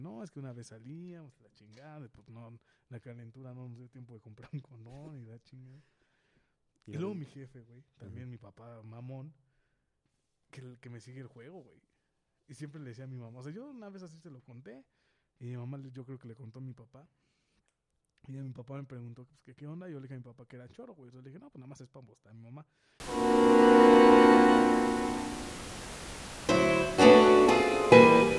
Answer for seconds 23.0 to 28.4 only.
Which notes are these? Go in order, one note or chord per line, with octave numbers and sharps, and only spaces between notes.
A#3 C4 D4 F4 F#4 B4
D2 F#3 E4 C5
A3 B3 C#4 D4 F#4
C4 F4 G#4
E3 G3 A#3 B4 G#5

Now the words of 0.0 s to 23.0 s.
no, es que una vez salíamos, la chingada, y pues no, la calentura no nos dio tiempo de comprar un condón y la chingada. Y, luego mi jefe, güey, también mi papá mamón, que, que me sigue el juego, güey. Y siempre le decía a mi mamá, o sea, yo una vez así se lo conté, y mi mamá yo creo que le contó a mi papá. Y mi papá me preguntó, pues, ¿qué, qué onda? Yo le dije a mi papá que era choro, güey. Entonces le dije, no, pues nada más es para mostrar a mi mamá.